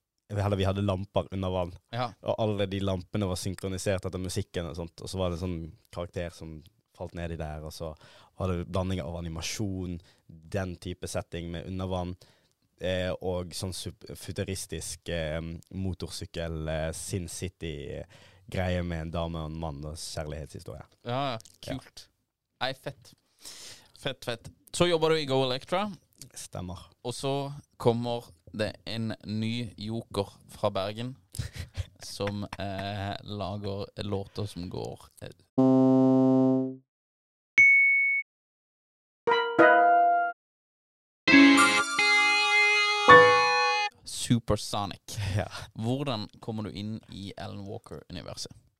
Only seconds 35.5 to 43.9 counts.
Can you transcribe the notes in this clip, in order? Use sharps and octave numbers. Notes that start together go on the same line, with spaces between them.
C3
C#7
A#4 B5
E4 B4 D#5 F5
C#4 E4 G#4 C5
D6 F6
G#4
B4 C#6 A6